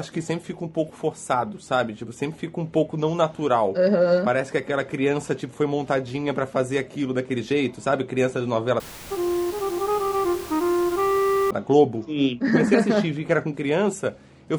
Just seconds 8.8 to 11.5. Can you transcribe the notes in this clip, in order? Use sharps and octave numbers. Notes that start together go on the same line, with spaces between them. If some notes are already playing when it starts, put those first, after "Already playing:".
G4
F4
G#4
G4
F4
G4
G#4
G4
G4
F4
D#4
F4
F4
G4